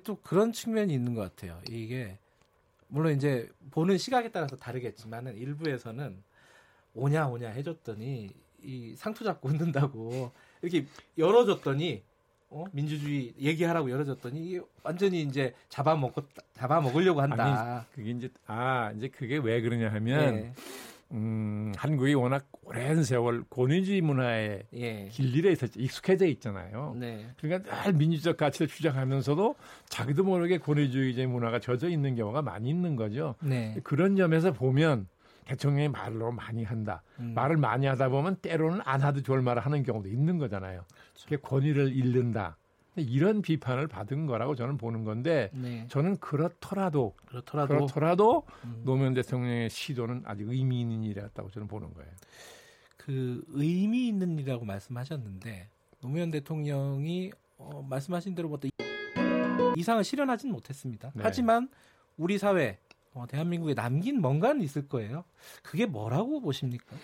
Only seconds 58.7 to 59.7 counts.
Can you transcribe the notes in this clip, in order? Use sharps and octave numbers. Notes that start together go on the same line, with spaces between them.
G#4
E3 F#3 B3 C#4 D#4
B4 D#5
G#3
D#4 A#4 B4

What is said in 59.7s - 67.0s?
이상을 실현하지는 못했습니다. 네. 하지만 우리 사회 어, 대한민국에 남긴 뭔가는 있을 거예요. 그게 뭐라고 보십니까,